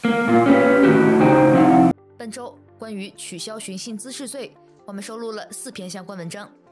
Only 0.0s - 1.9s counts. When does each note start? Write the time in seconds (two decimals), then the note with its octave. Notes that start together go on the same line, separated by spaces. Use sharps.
0.05 A#3
0.28 A#2 F4
0.46 C#4 G4 B4
0.83 A2 D#3 F3 F#4 G4
1.20 C#3 D#4 C5 G5
1.53 C3 F3 E4 F5 F#5